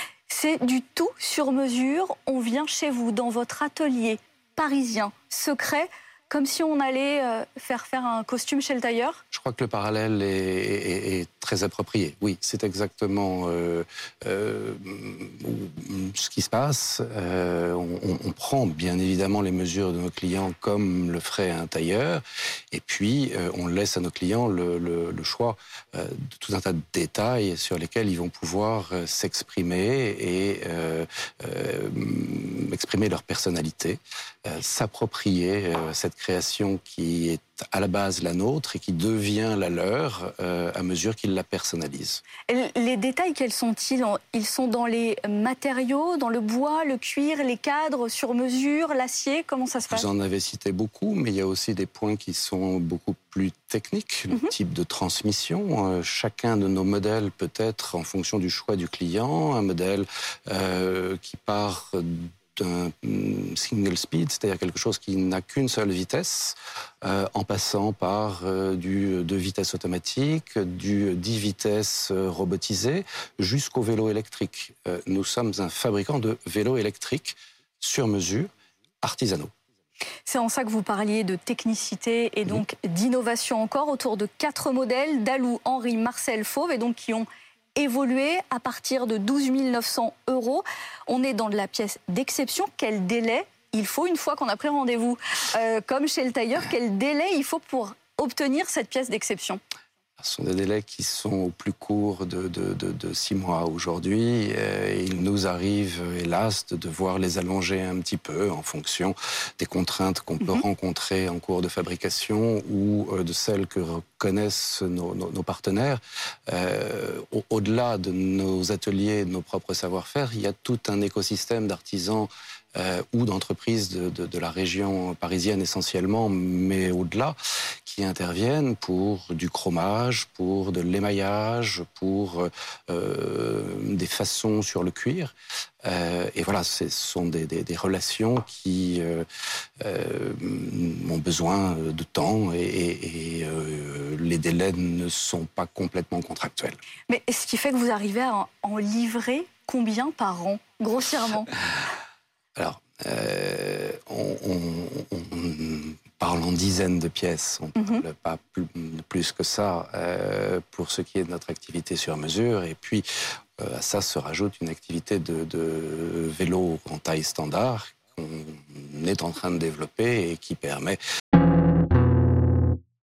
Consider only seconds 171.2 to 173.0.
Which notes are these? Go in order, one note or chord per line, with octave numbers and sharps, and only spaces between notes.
E1 E3 F3 C#4
F2 B2